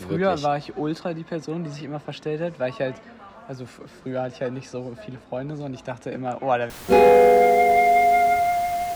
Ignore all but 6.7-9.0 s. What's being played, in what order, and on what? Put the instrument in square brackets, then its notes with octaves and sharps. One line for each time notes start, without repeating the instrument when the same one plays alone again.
[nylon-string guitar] G3 B3 G#4 [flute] F5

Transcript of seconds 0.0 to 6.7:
Früher wirklich. war ich ultra die Person, die sich immer verstellt hat, weil ich halt, also früher hatte ich halt nicht so viele Freunde so und ich dachte immer, oh, da